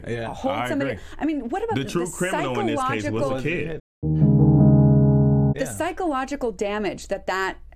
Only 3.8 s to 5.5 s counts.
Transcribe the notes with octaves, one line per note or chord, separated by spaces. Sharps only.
D#2
C#3 G#3
D#2
C#3 G#3